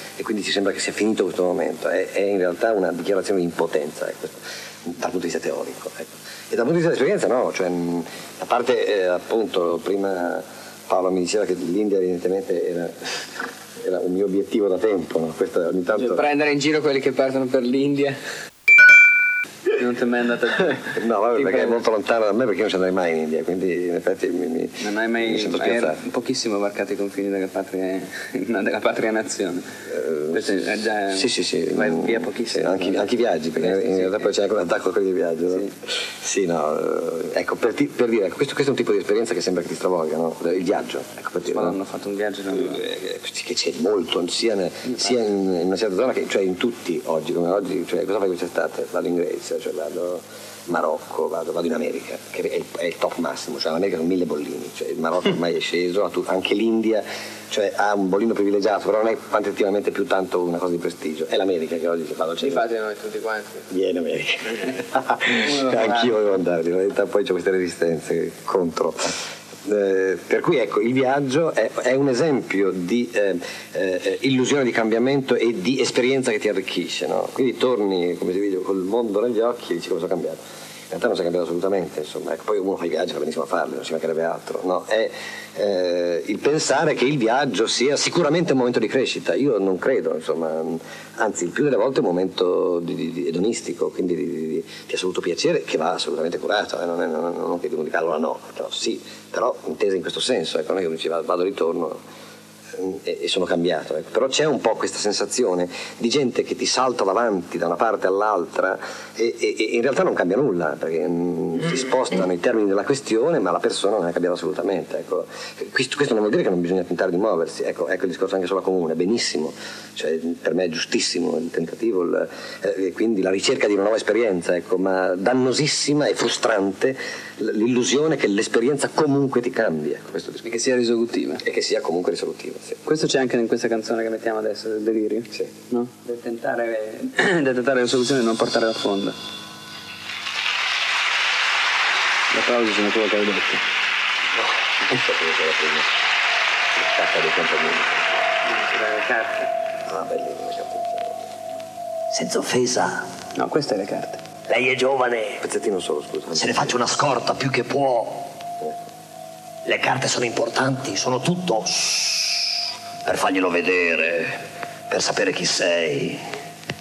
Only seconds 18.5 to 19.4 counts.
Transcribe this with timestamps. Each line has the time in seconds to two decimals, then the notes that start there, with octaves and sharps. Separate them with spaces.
18.68 D7
18.78 F#6
18.89 D7